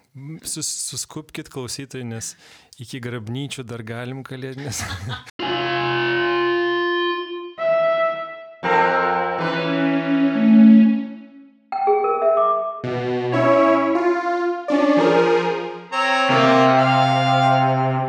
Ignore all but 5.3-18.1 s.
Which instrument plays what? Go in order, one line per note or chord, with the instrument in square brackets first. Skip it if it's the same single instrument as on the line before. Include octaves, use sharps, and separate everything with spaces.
[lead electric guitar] F4 G#5
[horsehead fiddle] E5
[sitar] F2 C4 A#4
[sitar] E3 B4 [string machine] C#4
[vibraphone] A3
[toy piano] G5
G#4
A#4
E5
D6
[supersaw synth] B2
C#4 E4 C#5
F4
C#4 D4 D5
F3 G#4 A#4
[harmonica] C4 C#5 A#5
[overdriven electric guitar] C3 [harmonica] A#3
[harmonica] F5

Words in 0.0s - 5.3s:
Sus, suskupkite klausytojai, nes iki grabnyčių dar galim kalėdinės